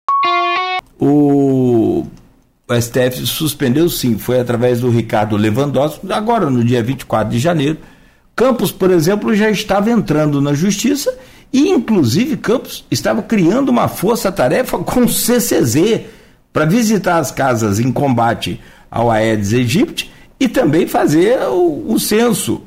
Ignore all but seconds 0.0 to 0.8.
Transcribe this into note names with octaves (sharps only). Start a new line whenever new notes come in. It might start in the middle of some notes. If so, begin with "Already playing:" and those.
C#6
F4
F#4